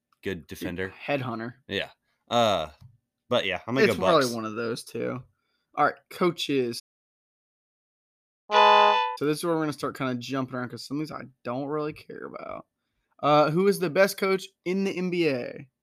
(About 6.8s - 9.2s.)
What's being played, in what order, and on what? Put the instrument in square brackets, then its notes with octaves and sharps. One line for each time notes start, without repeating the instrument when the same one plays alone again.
[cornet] G#3 [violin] B4 A5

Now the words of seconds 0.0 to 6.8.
good defender. Headhunter. Yeah. Uh but yeah, I'm gonna It's go Bucks. probably one of those two. All right, coaches.